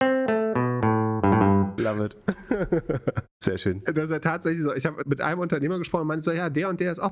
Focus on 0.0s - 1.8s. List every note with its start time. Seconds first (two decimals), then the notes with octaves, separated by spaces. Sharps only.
0.01 C4
0.28 A3
0.55 B2
0.83 A2
1.24 G2
1.32 A2
1.41 G2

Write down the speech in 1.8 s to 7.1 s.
Love it. Sehr schön. Das ist ja tatsächlich so. Ich habe mit einem Unternehmer gesprochen und meinte so, ja, der und der ist auch